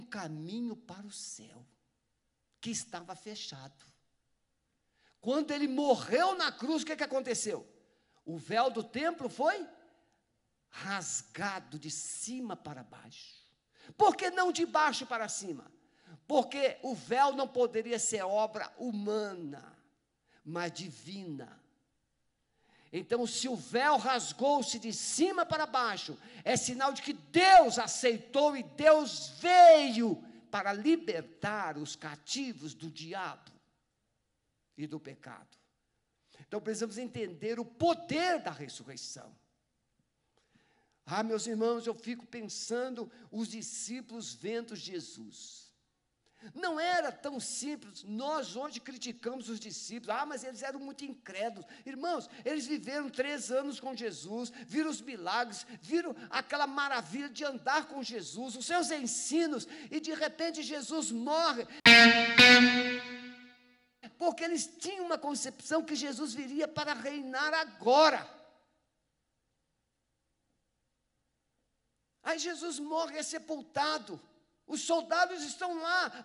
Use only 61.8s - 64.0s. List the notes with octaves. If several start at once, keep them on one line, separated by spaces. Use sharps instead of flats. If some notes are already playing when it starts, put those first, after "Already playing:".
A#3
B3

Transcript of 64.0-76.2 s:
porque eles tinham uma concepção que Jesus viria para reinar agora. Aí Jesus morre, é sepultado. Os soldados estão lá,